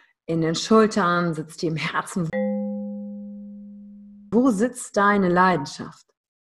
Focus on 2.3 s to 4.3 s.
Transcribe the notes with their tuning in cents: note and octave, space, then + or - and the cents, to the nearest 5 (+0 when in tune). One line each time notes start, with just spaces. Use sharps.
G#3 -35 C5 -15